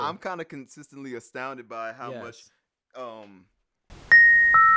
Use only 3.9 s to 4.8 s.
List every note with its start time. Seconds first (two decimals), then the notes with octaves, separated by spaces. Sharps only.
4.12 A#6
4.54 E6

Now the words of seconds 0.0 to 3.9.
I'm kind of consistently astounded by how much. Um,